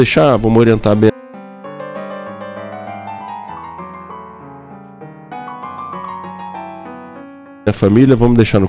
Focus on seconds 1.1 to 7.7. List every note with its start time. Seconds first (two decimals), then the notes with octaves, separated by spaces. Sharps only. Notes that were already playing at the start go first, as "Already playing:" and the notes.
Already playing: B3 C4
1.34 G3
1.64 D3 C#5
1.80 C5 D5
1.95 G3 C#5 D#5
2.10 C5 D5
2.26 G#2 C#5
2.41 C5 D5
2.56 G#2 D5 E5
2.72 E5 F#5
2.87 G#2 F5 G5
3.07 G5 A5
3.18 G#2 B5
3.28 G#5 A#5
3.48 E2 A5 B5
3.57 C#6
3.63 A#5 C6
3.78 F#3 C6 D6
3.94 C6 D6
4.09 A3 B5 C#6
4.41 C#3
4.70 G3
5.01 D#3
5.32 B3 F#5 G#5
5.47 B5 C#6
5.63 F#2 C6 D6
5.78 C6 D6
5.93 F#3 B5 C#6
6.04 C#6
6.08 A#5 C6
6.24 F#3 G#5 A#5
6.39 G#5 A#5
6.54 E4 G5 A5
6.85 B3
7.15 C#4
7.46 C#4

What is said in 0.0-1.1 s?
deixar, vamos orientar bem